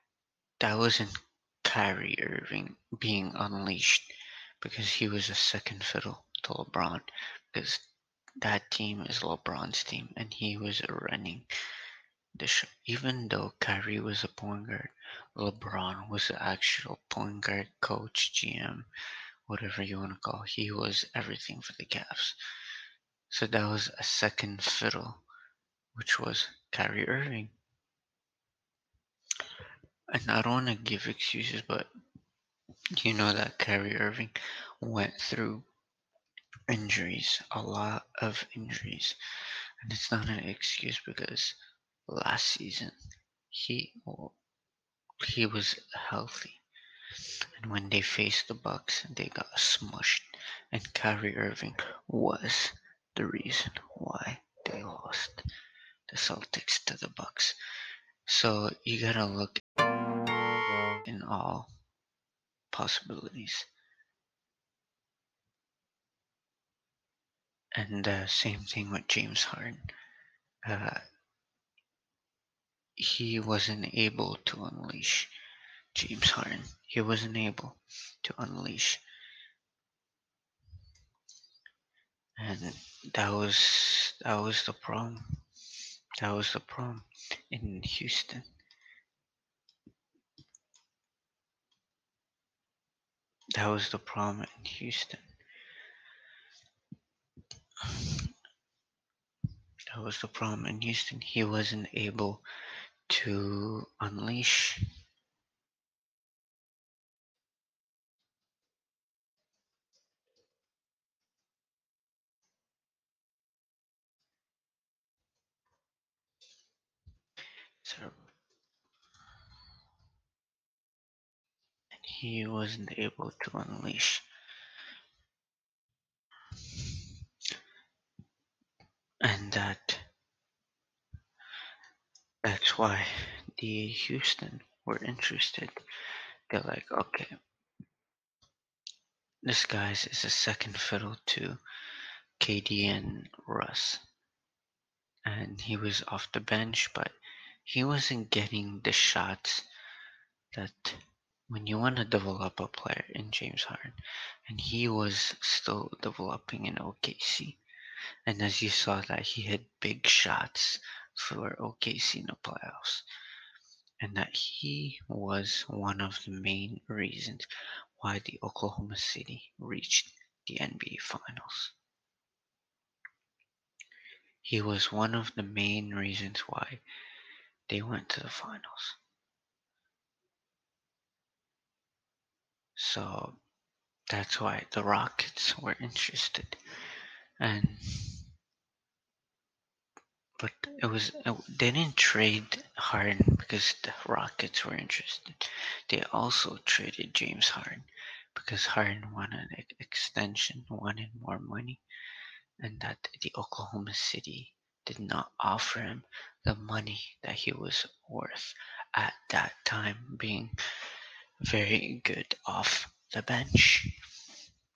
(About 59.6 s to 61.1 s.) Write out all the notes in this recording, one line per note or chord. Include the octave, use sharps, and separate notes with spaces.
A#2 G3 A#3 B3 F4 D5
A4 A#4 A#5 C6 C#6
G#2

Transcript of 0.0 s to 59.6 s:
that wasn't Kyrie Irving being unleashed because he was a second fiddle to LeBron because that team is LeBron's team and he was running the show. Even though Kyrie was a point guard, LeBron was the actual point guard, coach, GM, whatever you want to call. He was everything for the Cavs. So that was a second fiddle, which was Kyrie Irving. And I don't want to give excuses, but you know that Kyrie Irving went through injuries, a lot of injuries. And it's not an excuse because last season he he was healthy. And when they faced the Bucks, they got smushed. And Kyrie Irving was the reason why they lost the Celtics to the Bucks. So you gotta look